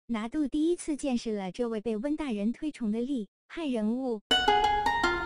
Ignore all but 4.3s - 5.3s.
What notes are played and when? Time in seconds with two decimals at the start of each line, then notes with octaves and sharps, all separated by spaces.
4.31 F#5
4.48 G#4
4.64 G#4
4.86 A#5
5.03 F4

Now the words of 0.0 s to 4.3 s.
拿度第一次见识了这位被温大人推崇的力害人物。